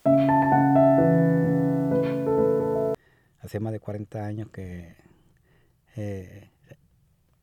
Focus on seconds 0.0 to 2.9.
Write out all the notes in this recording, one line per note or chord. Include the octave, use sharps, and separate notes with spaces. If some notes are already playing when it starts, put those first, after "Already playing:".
C#3 E5
A5
A5
C#3 F#5
E5
E3 B4
C#3
A3 B4
A4
A3 B4
A4
E5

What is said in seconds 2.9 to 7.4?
Hace más de 40 años que... Eh,